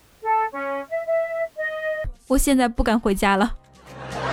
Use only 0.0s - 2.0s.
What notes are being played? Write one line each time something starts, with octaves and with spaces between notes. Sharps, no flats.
A4
C#4
E5
E5
D#5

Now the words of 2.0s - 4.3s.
我现在不敢回家了。